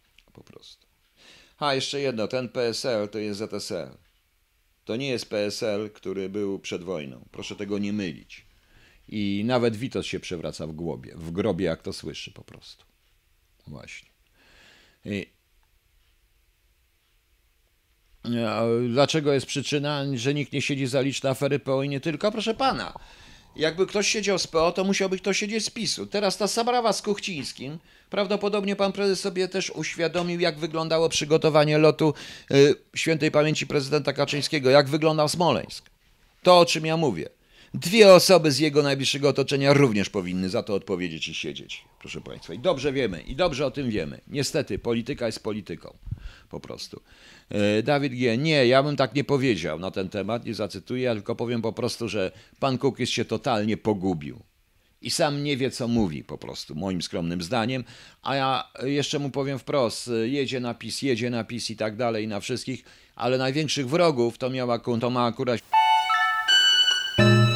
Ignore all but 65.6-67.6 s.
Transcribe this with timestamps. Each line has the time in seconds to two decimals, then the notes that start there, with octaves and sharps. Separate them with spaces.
65.73 F#5 A5
66.10 E6 A6
66.48 F#6 G6
67.18 A#2 G#3 E6 A6